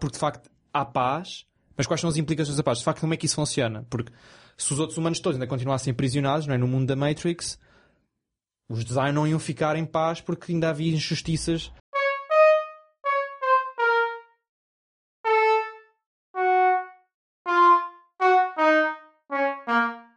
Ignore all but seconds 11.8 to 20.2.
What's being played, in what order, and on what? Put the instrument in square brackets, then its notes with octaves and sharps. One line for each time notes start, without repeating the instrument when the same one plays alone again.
[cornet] C#5
D#5
C#5
C5
A#4
A4
F#4
F4
F#4
D#4
C#4
A#3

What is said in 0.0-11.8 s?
porque de facto há paz, Mas quais são as implicações da paz? De facto, como é que isso funciona? Porque se os outros humanos todos ainda continuassem aprisionados, não é? No mundo da Matrix, os design não iam ficar em paz porque ainda havia injustiças.